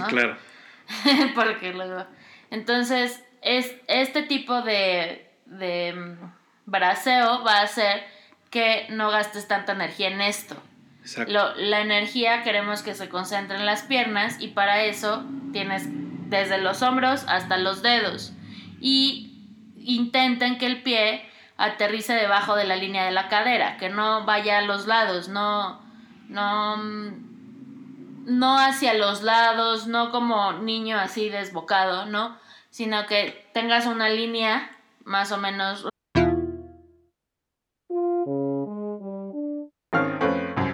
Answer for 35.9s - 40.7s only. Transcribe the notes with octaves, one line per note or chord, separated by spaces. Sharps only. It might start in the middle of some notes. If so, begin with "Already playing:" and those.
E2 B2 E4 F4
F4
C#3
G#3
G3
D4
G#1 D#3 C4 C#4 F5 F6
F2 A3 C4 C#4 B4
C2 F#2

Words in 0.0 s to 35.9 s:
¿no? claro. Porque luego. Entonces, es, este tipo de, de mm, braceo va a hacer que no gastes tanta energía en esto. Exacto. Lo- la energía queremos que se concentre en las piernas y para eso tienes desde los hombros hasta los dedos. Y intenten que el pie aterrice debajo de la línea de la cadera, que no vaya a los lados, no, no, no hacia los lados, no como niño así desbocado, ¿no? Sino que tengas una línea más o menos